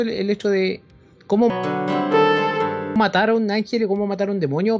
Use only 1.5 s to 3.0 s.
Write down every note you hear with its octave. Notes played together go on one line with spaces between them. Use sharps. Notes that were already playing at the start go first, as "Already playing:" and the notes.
Already playing: B2 F#3 B3
D3
G3 C4 E4
D#3 A4
G#3 C4
G2